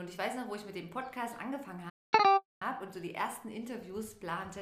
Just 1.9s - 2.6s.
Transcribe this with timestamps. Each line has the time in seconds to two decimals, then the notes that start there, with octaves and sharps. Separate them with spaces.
2.14 A4
2.19 G#4
2.25 G4